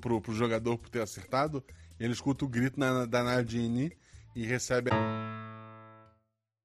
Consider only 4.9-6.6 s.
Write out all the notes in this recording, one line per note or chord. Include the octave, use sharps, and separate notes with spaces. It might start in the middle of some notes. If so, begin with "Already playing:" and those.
A2 A#5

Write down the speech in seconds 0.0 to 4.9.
pro, pro jogador por ter acertado, ele escuta o grito na- da Nadine e recebe